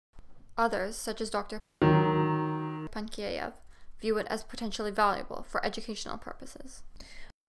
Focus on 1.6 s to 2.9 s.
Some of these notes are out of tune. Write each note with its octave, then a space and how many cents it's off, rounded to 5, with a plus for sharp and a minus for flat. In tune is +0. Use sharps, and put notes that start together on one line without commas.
D#3 +0 F#3 +0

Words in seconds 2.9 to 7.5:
Pankiev, view it as potentially valuable for educational purposes.